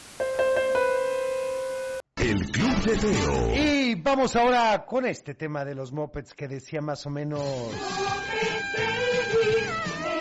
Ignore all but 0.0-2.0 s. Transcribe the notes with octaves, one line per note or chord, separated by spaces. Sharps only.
C5
C5
C5
B4